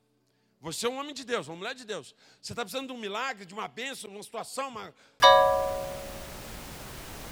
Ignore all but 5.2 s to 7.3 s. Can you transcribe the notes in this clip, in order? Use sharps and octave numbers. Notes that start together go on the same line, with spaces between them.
C#5 D#5 F#5 B5 D6 G#6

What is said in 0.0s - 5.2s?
Você é um homem de Deus, uma mulher de Deus. Você está precisando de um milagre, de uma bênção, uma situação, uma...